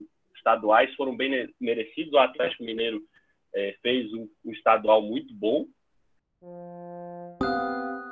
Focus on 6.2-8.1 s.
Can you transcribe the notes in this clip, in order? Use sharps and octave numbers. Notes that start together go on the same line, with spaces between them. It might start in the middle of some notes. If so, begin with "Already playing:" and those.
F3
B3 C4 G4 F5 D#6 F#6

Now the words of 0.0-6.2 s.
estaduais foram bem merecidos. O Atlético Mineiro é, fez um, um, estadual muito bom.